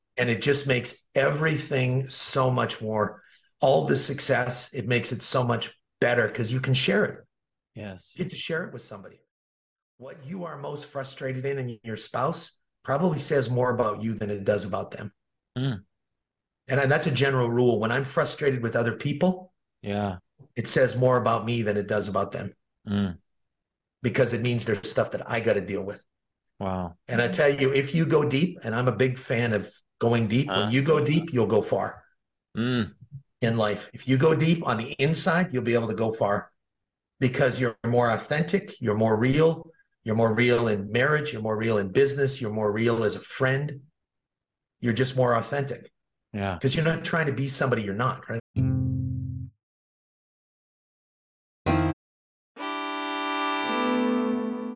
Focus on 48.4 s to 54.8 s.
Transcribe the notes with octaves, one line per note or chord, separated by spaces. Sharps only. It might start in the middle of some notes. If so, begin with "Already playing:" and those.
F2 G#2 C3
F2 D#3 F3 E4
D4 E4 G4
A3 B3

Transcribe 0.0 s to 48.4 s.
And it just makes everything so much more, all the success, it makes it so much better because you can share it. Yes. You get to share it with somebody. What you are most frustrated in in your spouse probably says more about you than it does about them. Mm. And that's a general rule. When I'm frustrated with other people, Yeah. it says more about me than it does about them Mm. because it means there's stuff that I got to deal with. Wow. And I tell you, if you go deep, and I'm a big fan of going deep, Uh. when you go deep, you'll go far Mm. In life. If you go deep on the inside, you'll be able to go far because you're more authentic, you're more real, you're more real in marriage, you're more real in business, you're more real as a friend. You're just more authentic Yeah. because you're not trying to be somebody you're not, right?